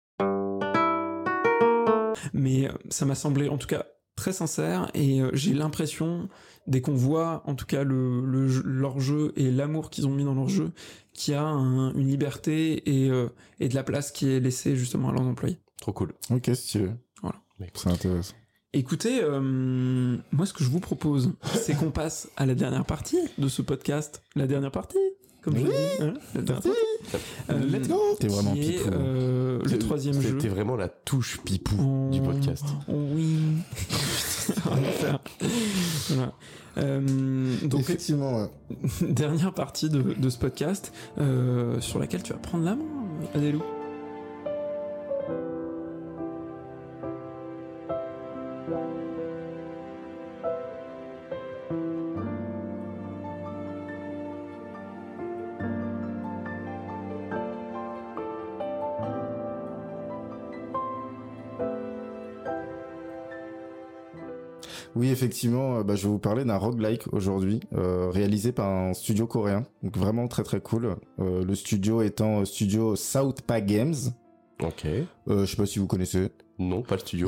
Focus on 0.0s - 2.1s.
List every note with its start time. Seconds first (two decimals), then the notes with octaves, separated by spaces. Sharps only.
0.20 G2
0.61 D4
0.74 E4
1.26 F#4
1.44 A#4
1.61 A#3
1.87 A3